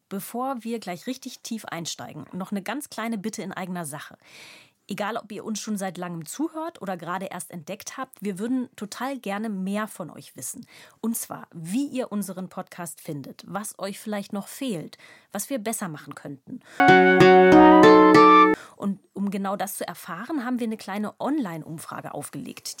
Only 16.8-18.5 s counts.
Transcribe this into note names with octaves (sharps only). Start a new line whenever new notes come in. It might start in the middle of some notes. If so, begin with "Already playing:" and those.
Already playing: C#4 F#5
F#3
F#3
D#4
A#5
B5
A4 C6
A4 D6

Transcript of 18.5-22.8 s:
Und um genau das zu erfahren, haben wir eine kleine Online-Umfrage aufgelegt.